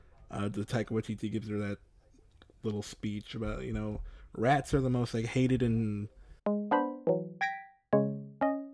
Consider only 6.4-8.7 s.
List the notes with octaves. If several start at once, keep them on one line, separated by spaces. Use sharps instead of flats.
G#3
B3 D4 C5 B5
E3 F#3
G5 G#6 A#6 B6 D7
C#3 G#3 C#5
C#4 D#5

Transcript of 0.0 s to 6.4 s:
uh, the Taika Waititi gives her that little speech about you know rats are the most like hated and